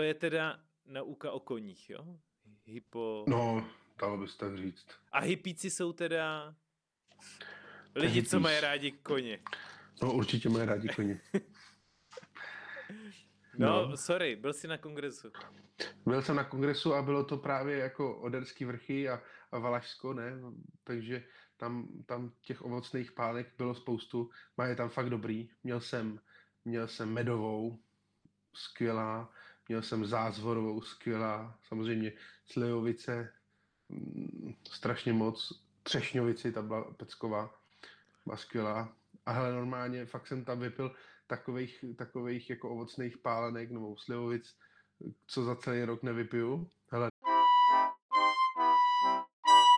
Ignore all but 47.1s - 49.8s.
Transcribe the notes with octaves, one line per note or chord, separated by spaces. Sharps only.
C4 E4 G4 B5
A3 C4 D#4 G4
C4 D#4 G4 C6
B3 E4 G4 B5
G3 C4 E4
C4 D#4 G4 B5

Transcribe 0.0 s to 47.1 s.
je teda nauka o koních, jo? Hypo... No, dalo bys tak říct. A hippíci jsou teda lidi, co mají rádi koně. No, určitě mají rádi koně. No, No. sorry, byl jsi na kongresu. Byl jsem na kongresu a bylo to právě jako Oderský vrchy a, a Valašsko, ne? Takže tam, tam těch ovocných pánek bylo spoustu. Má je tam fakt dobrý. Měl jsem, měl jsem medovou, skvělá. Měl jsem zázvorovou, skvělá. Samozřejmě slivovice, mm, strašně moc. Třešňovici, ta byla pecková, byla skvělá. A hele, normálně fakt jsem tam vypil takových, takových jako ovocných pálenek nebo slivovic, co za celý rok nevypiju. Hele,